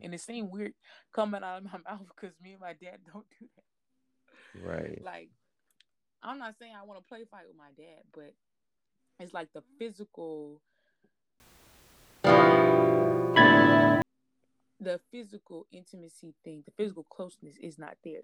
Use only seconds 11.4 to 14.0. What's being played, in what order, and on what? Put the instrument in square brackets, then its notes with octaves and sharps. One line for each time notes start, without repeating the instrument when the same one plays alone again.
[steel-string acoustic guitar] G2 E4 [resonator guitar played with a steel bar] B2 F3 G3
[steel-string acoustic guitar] E2 A2 D3 [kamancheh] E4 [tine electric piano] B5 G#6 A6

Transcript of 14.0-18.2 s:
the physical intimacy thing, the physical closeness is not there.